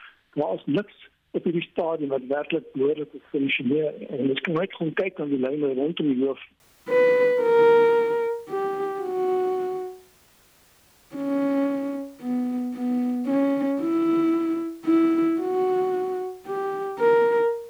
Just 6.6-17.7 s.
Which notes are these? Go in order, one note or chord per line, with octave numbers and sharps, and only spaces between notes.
B4
A#4
G4
F#4
C#4
B3
B3
C#4
E4
E4
F#4
G4
A#4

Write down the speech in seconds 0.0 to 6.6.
Daar was niks op hierdie stadium wat werklik behoorlik funksioneer en ons kan net gaan kyk aan die lyne rondom die hoof